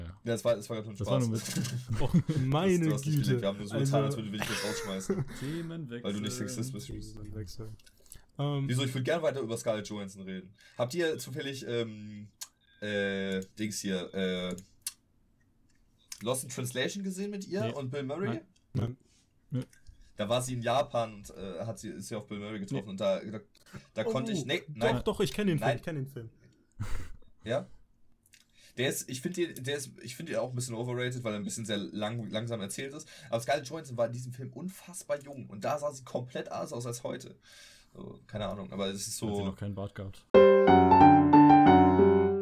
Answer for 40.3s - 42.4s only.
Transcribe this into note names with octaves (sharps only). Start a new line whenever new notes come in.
G3 C5
F#2 F#5
A5
D3 G5
D3 A5
G5
F#2 F#5
G3